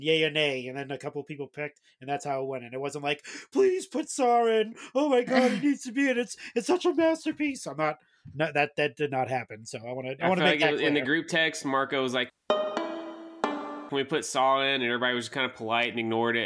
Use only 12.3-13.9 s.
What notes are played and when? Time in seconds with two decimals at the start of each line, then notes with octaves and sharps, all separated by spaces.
12.50 D#5
12.77 E4
13.44 D4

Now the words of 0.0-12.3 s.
Yay or nay? And then a couple people picked, and that's how it went. And it wasn't like, please put Saw in. Oh my god, it needs to be in. It's it's such a masterpiece. I'm not. No, that that did not happen. So I want to. I I, want to make like that it- in the group text, Marco was like,